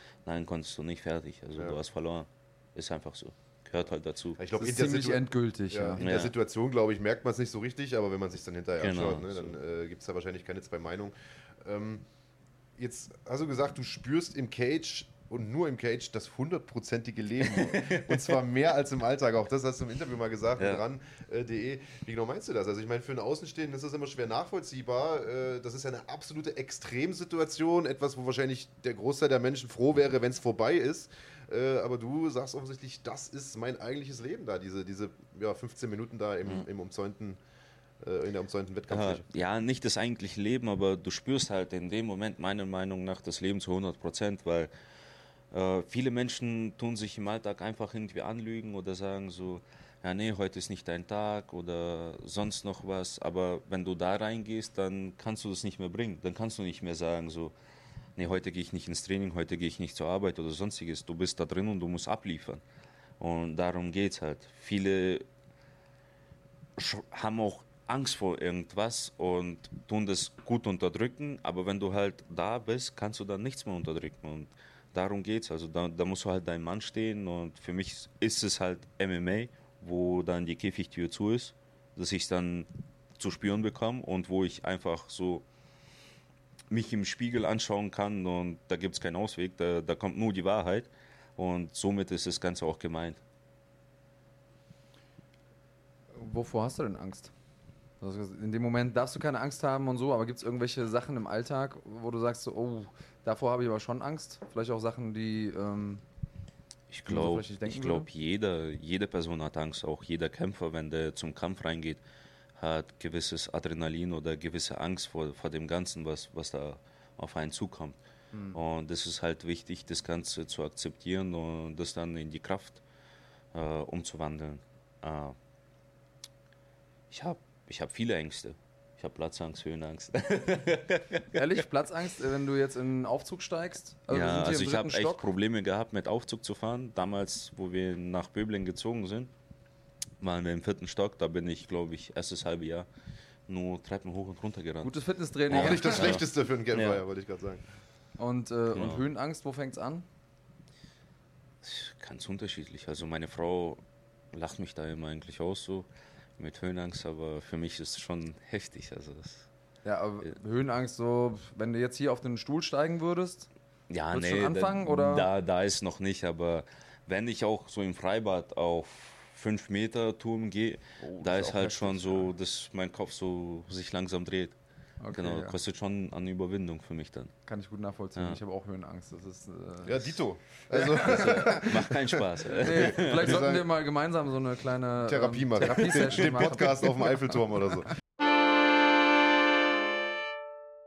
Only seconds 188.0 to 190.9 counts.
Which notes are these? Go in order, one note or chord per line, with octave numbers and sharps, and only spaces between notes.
G#3 D4 F4 A4 C5 D5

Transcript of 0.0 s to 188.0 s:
Nein, konntest du nicht fertig, also Ja. du hast verloren. Ist einfach so. Gehört halt dazu. Ich glaube, in ist der, ziemlich Situ endgültig, ja, ja. in Ja. der Situation, glaube ich, merkt man es nicht so richtig, aber wenn man sich dann hinterher Genau, anschaut, ne, dann äh, gibt es da wahrscheinlich keine zwei Meinungen. Ähm, jetzt hast du gesagt, du spürst im Cage und nur im Cage das hundertprozentige Leben. und zwar mehr als im Alltag. Auch das hast du im Interview mal gesagt, Ja. dran.de. Wie genau meinst du das? Also ich meine, für einen Außenstehenden ist das immer schwer nachvollziehbar. Äh, Das ist ja eine absolute Extremsituation, etwas, wo wahrscheinlich der Großteil der Menschen froh wäre, wenn es vorbei ist. Äh, Aber du sagst offensichtlich, das ist mein eigentliches Leben da, diese, diese ja, 15 Minuten da im, im umzäunten, äh, in der umzäunten Ja, Wettkampffläche. ja, nicht das eigentliche Leben, aber du spürst halt in dem Moment meiner Meinung nach das Leben zu 100 Prozent, weil äh, viele Menschen tun sich im Alltag einfach irgendwie anlügen oder sagen so, ja nee, heute ist nicht dein Tag oder sonst noch was, aber wenn du da reingehst, dann kannst du das nicht mehr bringen, dann kannst du nicht mehr sagen so, nee, heute gehe ich nicht ins Training, heute gehe ich nicht zur Arbeit oder sonstiges, du bist da drin und du musst abliefern. Und darum geht's halt. Viele haben auch Angst vor irgendwas und tun das gut unterdrücken, aber wenn du halt da bist, kannst du dann nichts mehr unterdrücken. Und darum geht's. Also da, da musst du halt dein Mann stehen und für mich ist es halt MMA, wo dann die Käfigtür zu ist, dass ich dann zu spüren bekomme und wo ich einfach so mich im Spiegel anschauen kann und da gibt es keinen Ausweg, da, da kommt nur die Wahrheit und somit ist das Ganze auch gemeint. Wovor hast du denn Angst? In dem Moment darfst du keine Angst haben und so, aber gibt es irgendwelche Sachen im Alltag, wo du sagst, so, oh, davor habe ich aber schon Angst? Vielleicht auch Sachen, die. Ähm, Ich glaube, glaub, jeder, jede Person hat Angst, auch jeder Kämpfer, wenn der zum Kampf reingeht, hat gewisses Adrenalin oder gewisse Angst vor, vor dem Ganzen, was, was da auf einen zukommt. Hm. Und es ist halt wichtig, das Ganze zu akzeptieren und das dann in die Kraft äh, umzuwandeln. Äh, ich habe ich hab viele Ängste. Ich habe Platzangst, Höhenangst. ehrlich, Platzangst, äh, wenn du jetzt in einen Aufzug steigst? wir ja, also im ich habe echt Probleme gehabt, mit Aufzug zu fahren. Damals, wo wir nach Böbling gezogen sind, waren wir im vierten Stock. Da bin ich, glaube ich, erstes halbe Jahr nur Treppen hoch und runter gerannt. Gutes Fitnesstraining. Auch nicht das Ja. Schlechteste für einen Genfer, Ja. wollte ich gerade sagen. Und, äh, und Genau. Höhenangst, wo fängt's an? Ganz unterschiedlich. Also meine Frau lacht mich da immer eigentlich aus so mit Höhenangst, aber für mich ist es schon heftig. Also das, Ja, aber Höhenangst, so, wenn du jetzt hier auf den Stuhl steigen würdest, ja, du nee, schon anfangen, da, oder? Da, da ist noch nicht, aber wenn ich auch so im Freibad auf 5 Meter Turm gehe, Oh, da ist ist halt heftig, schon so, dass mein Kopf so sich langsam dreht. Okay, genau, ja. kostet schon an Überwindung für mich dann. kann ich gut nachvollziehen. Ja. Ich habe auch Höhenangst. Das ist, äh, Ja, Dito. Also Macht keinen Spaß. nee, vielleicht sollten wir mal gemeinsam so eine kleine Therapie ähm, machen. Therapiesession Den machen. Podcast auf dem Eiffelturm oder so.